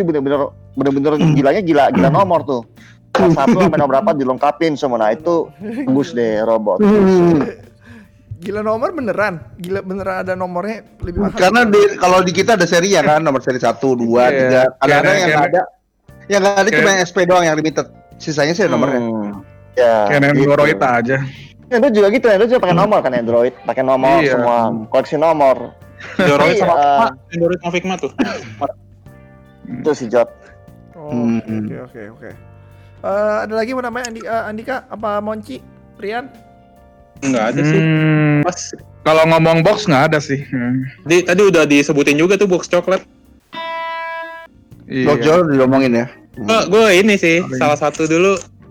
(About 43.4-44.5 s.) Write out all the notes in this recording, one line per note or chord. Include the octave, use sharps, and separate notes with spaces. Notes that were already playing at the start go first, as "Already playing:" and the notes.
E4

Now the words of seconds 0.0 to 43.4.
bener-bener bener-bener gilanya gila gila nomor tuh Kelas satu sampai nomor berapa dilengkapin semua nah itu bagus deh robot Hmm. Gila nomor beneran, gila beneran ada nomornya lebih mahal. Karena di, kalau di kita ada serinya kan, nomor seri 1, 2, Iya. 3. Kadang-kadang Kayak- yang nggak ada, yang nggak ada cuma yang SP doang yang limited. Sisanya sih ada nomornya. Hmm. Ya Kayak gitu. Android aja. Android juga gitu, Android juga pakai nomor kan Android, pakai nomor Iya. semua, koleksi nomor. Android Tapi, sama Figma, Android sama Figma tuh. Itu sih Jot. Oh, Hmm. Oke oke oke. Eh, ada lagi mau namanya Andi, eh, Andika apa Monci? Rian? Enggak ada sih. Hmm, Pas kalau ngomong box nggak ada sih. Hmm. tadi, tadi udah disebutin juga tuh box coklat.